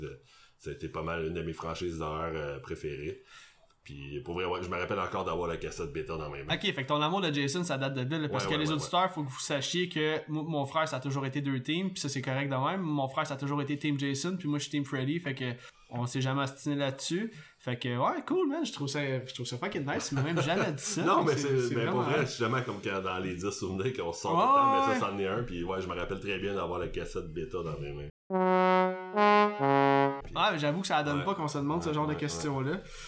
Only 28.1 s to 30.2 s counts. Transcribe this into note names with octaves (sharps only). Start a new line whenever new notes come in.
F#3
G#3
C#3